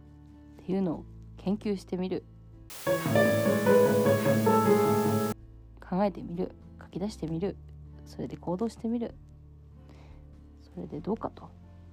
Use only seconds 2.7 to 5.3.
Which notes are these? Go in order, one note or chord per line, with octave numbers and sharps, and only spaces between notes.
E3 C#5
A2
D5
A2
G#3 C#5
G#3 B4
A2 B4
A2 C#5
A2 C#5
G#3 A4
G#3 G#4
A2
A2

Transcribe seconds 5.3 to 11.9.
考えてみる。書き出してみる。それで行動してみる。それでどうかと。